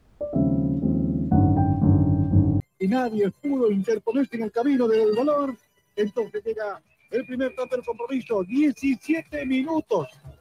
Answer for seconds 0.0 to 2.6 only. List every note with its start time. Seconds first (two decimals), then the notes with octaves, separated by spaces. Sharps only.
0.21 D5
0.33 D#2 C#3 F3 G#3 C4 E5
0.82 D#2 C#3 F3 G#3 C4
1.31 G#1 F#2 D3 F#5
1.57 G5
1.81 G#1 F#2 D3
2.30 G#1 F#2 D3